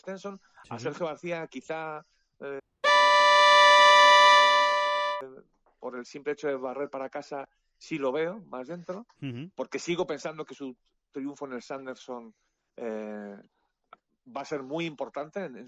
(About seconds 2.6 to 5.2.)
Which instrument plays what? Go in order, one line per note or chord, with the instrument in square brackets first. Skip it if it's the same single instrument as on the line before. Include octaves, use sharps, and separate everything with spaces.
[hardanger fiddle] D5 B5